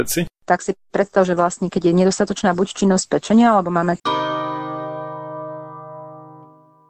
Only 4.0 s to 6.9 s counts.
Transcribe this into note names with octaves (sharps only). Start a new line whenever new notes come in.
C3 D#3 D#4 B5 D6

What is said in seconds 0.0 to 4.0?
veci? Tak si predstav, že vlastne keď je nedostatočná buď činnosť pečenia, alebo máme